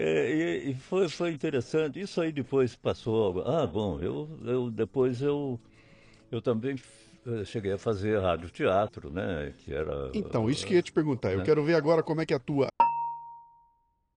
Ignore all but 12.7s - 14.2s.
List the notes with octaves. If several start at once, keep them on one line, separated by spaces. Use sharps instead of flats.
A#5